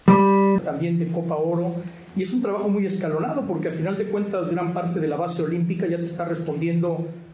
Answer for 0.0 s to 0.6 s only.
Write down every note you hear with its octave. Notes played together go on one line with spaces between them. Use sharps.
G3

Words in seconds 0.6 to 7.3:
también de Copa Oro y es un trabajo muy escalonado porque al final de cuentas gran parte de la base olímpica ya te está respondiendo